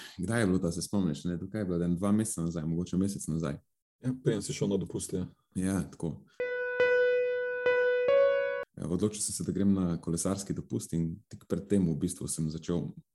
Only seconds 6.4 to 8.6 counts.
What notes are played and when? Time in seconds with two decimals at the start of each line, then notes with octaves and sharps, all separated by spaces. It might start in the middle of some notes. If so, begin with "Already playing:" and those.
Already playing: B4
6.80 B4
7.66 B4
8.08 C#5